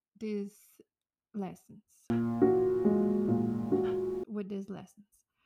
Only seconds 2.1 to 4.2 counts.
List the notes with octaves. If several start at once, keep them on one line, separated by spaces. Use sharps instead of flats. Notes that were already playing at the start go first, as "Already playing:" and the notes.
Already playing: A#2
F#4
G#3
A#2
F#4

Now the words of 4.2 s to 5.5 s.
with these lessons.